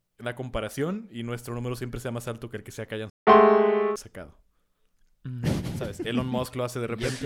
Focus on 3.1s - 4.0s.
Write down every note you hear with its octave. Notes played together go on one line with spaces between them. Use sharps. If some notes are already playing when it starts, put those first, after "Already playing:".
G#3 A3 G4 F#5 G5 C6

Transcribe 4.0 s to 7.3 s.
sacado. Mm. ¿Sabes? Elon Musk lo hace de repente.